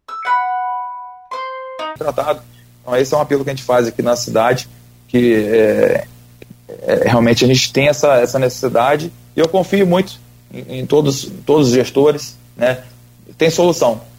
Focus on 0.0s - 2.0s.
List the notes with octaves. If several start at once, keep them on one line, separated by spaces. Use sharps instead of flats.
E6
F#5 B5
C5 C6
D#4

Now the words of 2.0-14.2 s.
tratado. Então, esse é um apelo que a gente faz aqui na cidade, que é, é, realmente a gente tem essa, essa necessidade e eu confio muito em, todos, todos os gestores, né? Tem solução.